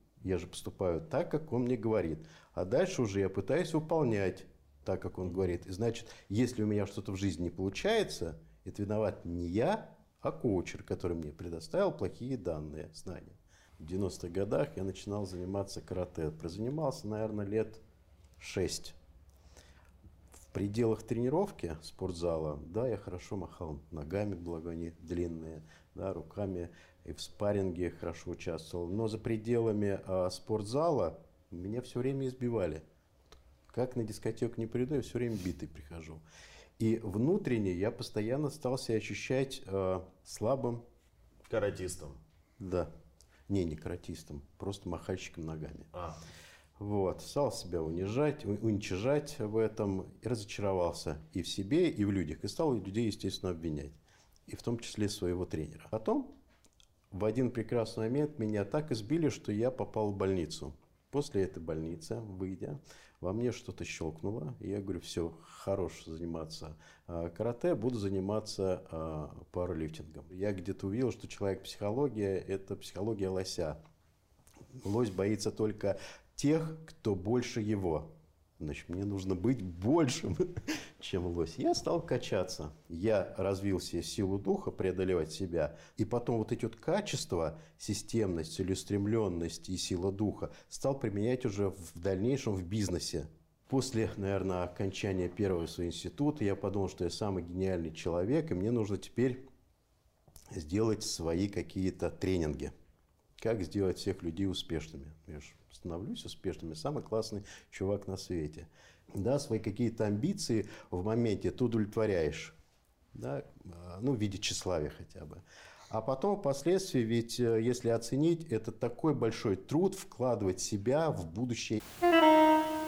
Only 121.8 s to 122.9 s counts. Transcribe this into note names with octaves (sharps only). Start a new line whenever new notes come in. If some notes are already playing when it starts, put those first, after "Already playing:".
F4
E4
D#4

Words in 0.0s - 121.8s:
я же поступаю так, как он мне говорит. А дальше уже я пытаюсь выполнять так, как он говорит. И значит, если у меня что-то в жизни не получается, это виноват не я, а коучер, который мне предоставил плохие данные, знания. В 90-х годах я начинал заниматься карате. Прозанимался, наверное, лет 6. В пределах тренировки спортзала, да, я хорошо махал ногами, благо они длинные, да, руками и в спарринге хорошо участвовал. Но за пределами а, спортзала меня все время избивали. Как на дискотеку не приду, я все время битый прихожу. И внутренне я постоянно стал себя ощущать э, слабым. Каратистом. Да. Не, не каратистом, просто махальщиком ногами. А. Вот. Стал себя унижать, уничижать в этом и разочаровался и в себе, и в людях. И стал людей, естественно, обвинять. И в том числе своего тренера. Потом в один прекрасный момент меня так избили, что я попал в больницу. После этой больницы, выйдя, во мне что-то щелкнуло. И я говорю, все, хорош заниматься а, карате, буду заниматься а, пауэрлифтингом. Я где-то увидел, что человек-психология– это психология лося. Лось боится только тех, кто больше его. Значит, мне нужно быть большим, чем лось. Я стал качаться. Я развил себе силу духа, преодолевать себя. И потом вот эти вот качества, системность, целеустремленность и сила духа стал применять уже в дальнейшем в бизнесе. После, наверное, окончания первого своего института я подумал, что я самый гениальный человек, и мне нужно теперь сделать свои какие-то тренинги. Как сделать всех людей успешными. Я же становлюсь успешным, самый классный чувак на свете. Да, свои какие-то амбиции в моменте ты удовлетворяешь, да, ну, в виде тщеславия хотя бы. А потом, впоследствии, ведь э, если оценить, это такой большой труд вкладывать себя в будущее